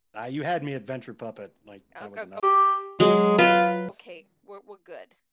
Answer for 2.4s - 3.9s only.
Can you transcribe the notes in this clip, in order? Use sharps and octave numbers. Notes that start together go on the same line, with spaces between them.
G4
F#3 G#3
F4 B4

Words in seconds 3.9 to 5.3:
Okay, we're, we're good.